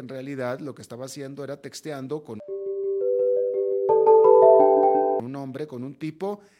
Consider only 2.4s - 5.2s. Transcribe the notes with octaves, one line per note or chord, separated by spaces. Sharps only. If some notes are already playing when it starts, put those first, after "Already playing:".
Already playing: D5
G4
G4
G4
B4
B4
D5
G4
G4
A4 D5 A5
A4 D5 A5
G4 B4 B5
G4 E5
D4 G5
D4
G5
D4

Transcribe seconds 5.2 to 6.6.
un hombre, con un tipo